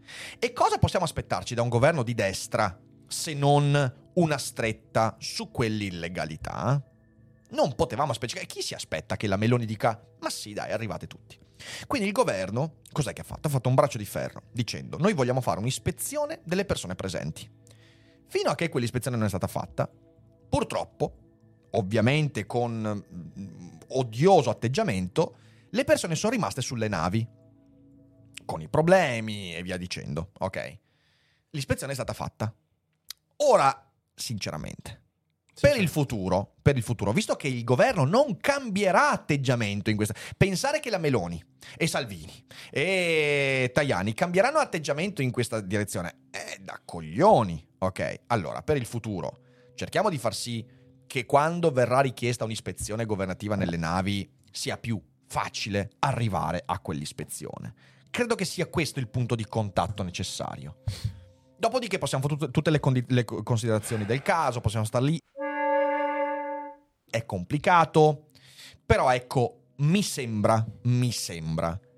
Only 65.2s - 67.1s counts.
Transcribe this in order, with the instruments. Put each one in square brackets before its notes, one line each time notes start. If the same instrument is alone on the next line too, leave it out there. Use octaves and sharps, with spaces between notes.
[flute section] D4 C#5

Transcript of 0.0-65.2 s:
E cosa possiamo aspettarci da un governo di destra se non una stretta su quell'illegalità? Non potevamo specificare. Chi si aspetta che la Meloni dica: Ma sì, dai, arrivate tutti. Quindi il governo, cos'è che ha fatto? Ha fatto un braccio di ferro dicendo: Noi vogliamo fare un'ispezione delle persone presenti. Fino a che quell'ispezione non è stata fatta, purtroppo, ovviamente con mm, odioso atteggiamento, le persone sono rimaste sulle navi. Con i problemi e via dicendo. Ok. L'ispezione è stata fatta. Ora, sinceramente, per il futuro, per il futuro, visto che il governo non cambierà atteggiamento in questa. Pensare che la Meloni e Salvini e Tajani cambieranno atteggiamento in questa direzione è da coglioni. Ok, allora, per il futuro, cerchiamo di far sì che quando verrà richiesta un'ispezione governativa nelle navi sia più facile arrivare a quell'ispezione. Credo che sia questo il punto di contatto necessario. Dopodiché possiamo fare tut- tutte le, condi- le co- considerazioni del caso, possiamo stare lì,